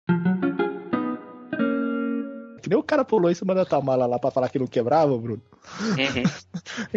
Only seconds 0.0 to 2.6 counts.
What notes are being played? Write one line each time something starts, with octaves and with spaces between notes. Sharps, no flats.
F3
F#3
C#4 F4
F4 G#4
B3 D#4
D#4
A#3 C#4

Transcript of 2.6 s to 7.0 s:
que nem o cara pulou em cima da tua mala lá pra falar que não quebrava, Bruno. Uhum.